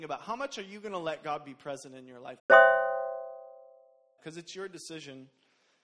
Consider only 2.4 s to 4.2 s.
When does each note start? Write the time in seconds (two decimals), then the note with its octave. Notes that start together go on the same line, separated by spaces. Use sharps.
2.50 C5 C#5 E5 G5 C6 D#6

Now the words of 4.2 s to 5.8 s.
Because it's your decision.